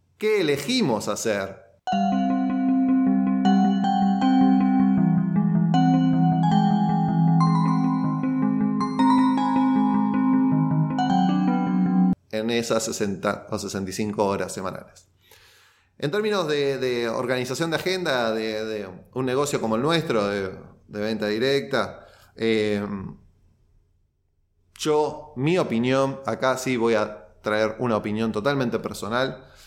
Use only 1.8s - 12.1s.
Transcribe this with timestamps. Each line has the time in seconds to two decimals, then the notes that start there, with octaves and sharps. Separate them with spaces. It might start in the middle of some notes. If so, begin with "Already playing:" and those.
1.87 F#5
1.92 G3 F5
2.12 C4
2.30 C4
2.50 C4
2.69 C4
2.89 C4
3.07 G3
3.27 C4
3.45 G3 F#5
3.64 G3
3.84 G3 G5
4.02 G3
4.21 C4 G5
4.41 G3
4.60 C4
4.80 G3
4.98 E3
5.18 E3
5.36 G#3
5.55 E3
5.74 C4 F#5
5.94 C4
6.13 E3
6.32 E3
6.43 G#5
6.51 G#3 G5
6.70 E3
6.89 G#3
7.08 E3
7.28 G#3
7.40 C6
7.47 G#3
7.55 B5
7.65 C4 C6
7.84 C4
8.04 D#3
8.23 C4
8.42 G#3
8.61 G#3
8.81 G#3 C6
8.99 C4 A#5
9.10 B5
9.18 C4 A#5
9.37 C4 G#5
9.56 C4
9.76 G#3
9.94 G#3
10.14 C4
10.33 G#3
10.52 D#3
10.71 D#3
10.90 C4
10.99 F#5
11.10 F#3 G5
11.29 D4
11.48 B3
11.67 F#3
11.86 F#3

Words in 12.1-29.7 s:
en esas 60 o 65 horas semanales. En términos de, organización de agenda de, un negocio como el nuestro, de, venta directa, eh, yo, mi opinión, acá sí voy a traer una opinión totalmente personal,